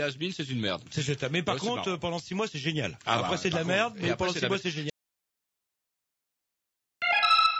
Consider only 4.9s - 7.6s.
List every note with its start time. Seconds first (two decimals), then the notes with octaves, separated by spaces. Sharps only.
7.02 F5
7.12 G#5
7.23 E6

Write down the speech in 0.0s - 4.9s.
has-been, c'est une merde. C'est jetable. Mais par Ouais, contre, pendant six mois, c'est génial. Ah après, bah, c'est de la merde, mais pendant six mois, c'est génial.